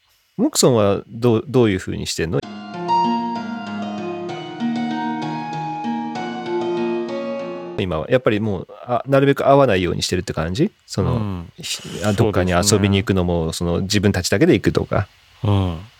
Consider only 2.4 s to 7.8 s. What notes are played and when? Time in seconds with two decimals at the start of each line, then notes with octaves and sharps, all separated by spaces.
2.43 G#2 F5
2.74 F3
2.88 A#5
3.04 A#3
3.35 G#2 F5
3.67 G#2
3.82 D#5
3.98 F3
4.29 D#3 F#5
4.60 A#3
4.76 F#5
4.91 D#4
5.22 D#3 G#5
5.53 D#3
5.84 A#3
6.15 F2 F#5
6.46 F3
6.61 D#5
6.77 A#3
7.08 C#4
7.39 F2